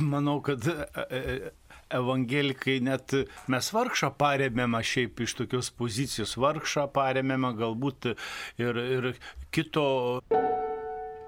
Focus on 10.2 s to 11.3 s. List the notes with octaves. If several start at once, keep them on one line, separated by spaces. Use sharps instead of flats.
A4 F#5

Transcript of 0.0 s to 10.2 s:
Manau, kad e, e, evangelikai net mes vargšą paremėme šiaip iš tokios pozicijos, vargšą paremėme galbūt ir, ir kito